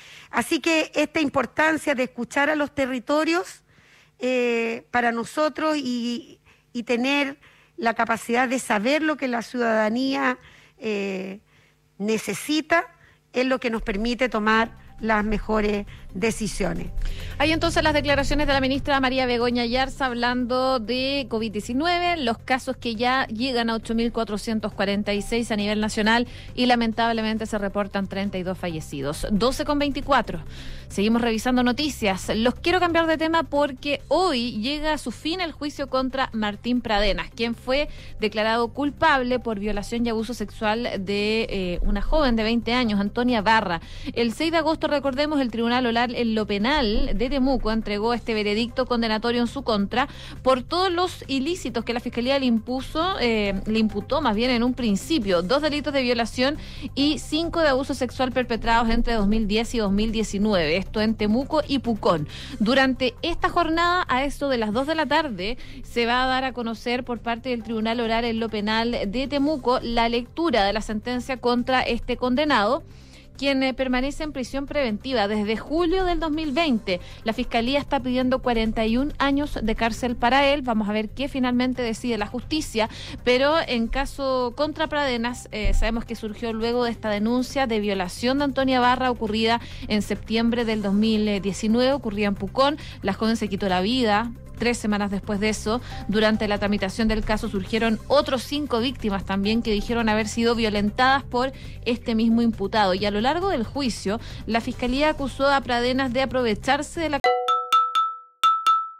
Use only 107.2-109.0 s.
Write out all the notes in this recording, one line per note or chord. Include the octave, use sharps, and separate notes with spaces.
B4 F#5
E6
E6
E6
E6
E6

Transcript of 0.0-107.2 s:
Así que esta importancia de escuchar a los territorios eh, para nosotros y, y, tener la capacidad de saber lo que la ciudadanía eh, necesita es lo que nos permite tomar las mejores decisiones. Hay entonces las declaraciones de la ministra María Begoña Yarza hablando de COVID-19, los casos que ya llegan a 8.446 a nivel nacional y lamentablemente se reportan 32 fallecidos. 12 con 24. Seguimos revisando noticias. Los quiero cambiar de tema porque hoy llega a su fin el juicio contra Martín Pradenas, quien fue declarado culpable por violación y abuso sexual de eh, una joven de 20 años, Antonia Barra. El 6 de agosto recordemos, el Tribunal Oral en lo Penal de Temuco entregó este veredicto condenatorio en su contra por todos los ilícitos que la Fiscalía le impuso, eh, le imputó más bien en un principio, dos delitos de violación y cinco de abuso sexual perpetrados entre 2010 y 2019, esto en Temuco y Pucón. Durante esta jornada, a esto de las 2 de la tarde, se va a dar a conocer por parte del Tribunal Oral en lo Penal de Temuco la lectura de la sentencia contra este condenado quien permanece en prisión preventiva desde julio del 2020. La Fiscalía está pidiendo 41 años de cárcel para él. Vamos a ver qué finalmente decide la justicia. Pero en caso contra Pradenas, eh, sabemos que surgió luego de esta denuncia de violación de Antonia Barra ocurrida en septiembre del 2019, ocurría en Pucón. La joven se quitó la vida tres semanas después de eso, durante la tramitación del caso surgieron otros cinco víctimas también que dijeron haber sido violentadas por este mismo imputado. Y a lo largo del juicio, la fiscalía acusó a Pradenas de aprovecharse de la